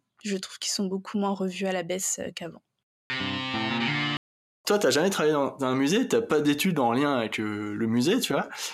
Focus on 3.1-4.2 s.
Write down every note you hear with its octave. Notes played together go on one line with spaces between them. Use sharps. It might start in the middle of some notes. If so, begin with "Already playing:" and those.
Already playing: C3
G2
A2
A#2
C3
A#2 D3